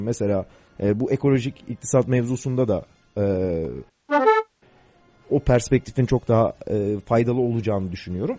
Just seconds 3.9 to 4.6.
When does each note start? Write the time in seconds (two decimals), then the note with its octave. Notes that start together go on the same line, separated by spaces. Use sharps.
4.11 D4
4.18 C4
4.25 A4